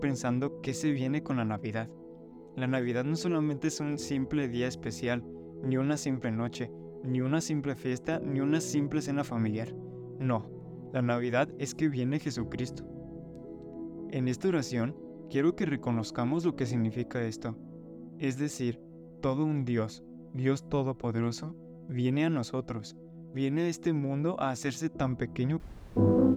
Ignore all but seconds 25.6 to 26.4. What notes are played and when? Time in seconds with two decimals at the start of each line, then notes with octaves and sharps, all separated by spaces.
25.96 G#2 E3 G3 B3
26.16 C4